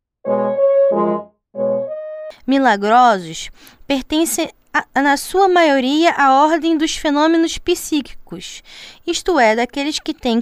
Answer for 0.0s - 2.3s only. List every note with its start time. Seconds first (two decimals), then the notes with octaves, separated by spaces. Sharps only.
0.25 B2 G#3 C#5
0.58 C#5
0.90 F#2 F3 G#3
1.55 B2 G#3 C#5
1.87 D#5